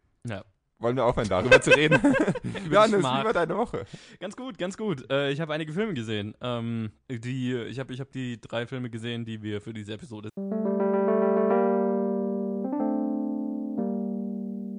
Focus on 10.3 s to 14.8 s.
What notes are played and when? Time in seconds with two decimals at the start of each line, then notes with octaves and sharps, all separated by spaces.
10.37 G3
10.51 A3
10.65 G3
10.80 G3
10.94 G3
11.08 A3
11.22 G3
11.37 A3
11.50 G3 A#3
12.64 C4
12.72 D4
12.80 A3 C4
13.78 G3 A#3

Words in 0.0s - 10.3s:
Ja. Wollen wir aufhören, darüber zu reden? Johannes, wie war deine Woche? Ganz gut, ganz gut. Äh, ich habe einige Filme gesehen. Ähm, die, ich habe ich hab die drei Filme gesehen, die wir für diese Episode